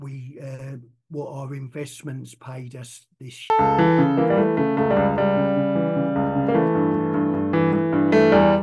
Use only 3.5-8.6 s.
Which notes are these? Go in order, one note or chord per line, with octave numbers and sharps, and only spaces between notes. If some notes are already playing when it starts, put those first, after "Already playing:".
Already playing: A4
C#2
E3
C#3
E3 A#3
G3
E3 A3
C#3 A3
C#2 A3
G3
C#2
C#2 G3
C#3
C#3
E3
C#3
C#2
C#3
A#3
E3 A3
G2
E3
G2
G2
E3
E3
G2
E3 A3
E2 G3